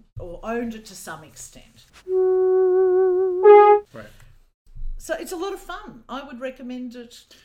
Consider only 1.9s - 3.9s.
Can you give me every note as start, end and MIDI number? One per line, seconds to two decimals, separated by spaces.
2.07 3.71 66
3.44 3.70 68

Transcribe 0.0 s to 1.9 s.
or owned it to some extent.